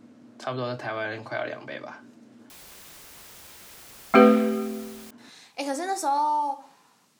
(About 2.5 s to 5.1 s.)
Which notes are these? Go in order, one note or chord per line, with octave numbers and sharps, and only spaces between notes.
A3 C4 G4 B4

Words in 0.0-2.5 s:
差不多台湾人快要两倍吧。